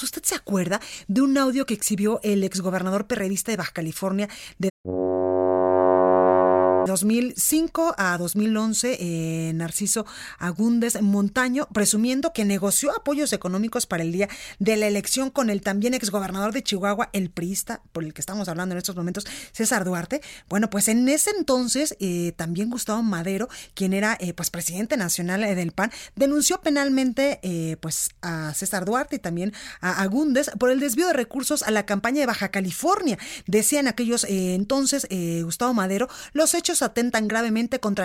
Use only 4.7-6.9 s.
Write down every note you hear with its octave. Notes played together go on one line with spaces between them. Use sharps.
F#2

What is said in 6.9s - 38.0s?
2005 a 2011, eh, Narciso Agúndez Montaño, presumiendo que negoció apoyos económicos para el día de la elección con el también exgobernador de Chihuahua, el priista, por el que estamos hablando en estos momentos, César Duarte? Bueno, pues en ese entonces, eh, también Gustavo Madero, quien era eh, pues presidente nacional del PAN, denunció penal finalmente eh, pues a César Duarte y también a Agúndez por el desvío de recursos a la campaña de Baja California. Decían aquellos eh, entonces eh, Gustavo Madero, los hechos atentan gravemente contra